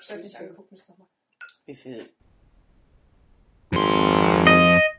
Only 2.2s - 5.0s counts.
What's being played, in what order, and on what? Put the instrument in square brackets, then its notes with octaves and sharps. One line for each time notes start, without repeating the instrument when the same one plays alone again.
[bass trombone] G#1 [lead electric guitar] F2 C6
[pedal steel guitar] D#5